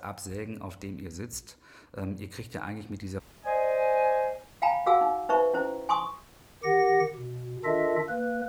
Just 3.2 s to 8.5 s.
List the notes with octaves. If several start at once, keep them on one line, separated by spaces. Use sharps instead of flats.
C5 D5 D#5 G#5
F5 G5 G#5 A#5 B5
F#4 G#4 F5 F#5 G#5 E6
D#4
D#4 B4 C5 E5 A#5 C#6
C#4 E4 C5
G#5 C6 C#6 D#6
D#3 G4 F#5 A#6
B2
D#3 D4 F4 A4 D#5 E5
A#3 B4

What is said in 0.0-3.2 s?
absägen, auf dem ihr sitzt? Ähm, ihr kriegt ja eigentlich mit dieser